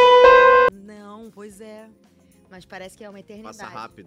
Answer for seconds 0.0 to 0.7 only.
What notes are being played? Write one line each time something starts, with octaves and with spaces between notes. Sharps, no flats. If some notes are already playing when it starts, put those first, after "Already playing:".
Already playing: B4
C5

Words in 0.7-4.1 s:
Não, pois é. Mas parece que é uma eternidade. Passa rápido.